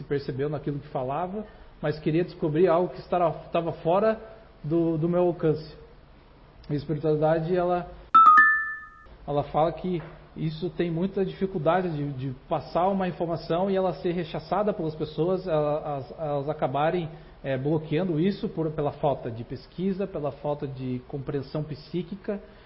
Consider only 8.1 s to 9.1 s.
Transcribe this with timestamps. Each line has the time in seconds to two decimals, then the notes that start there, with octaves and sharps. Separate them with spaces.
8.15 E6
8.26 D#6
8.38 A6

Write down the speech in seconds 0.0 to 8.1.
percebeu naquilo que falava, mas queria descobrir algo que estava fora do, do meu alcance. A espiritualidade, ela,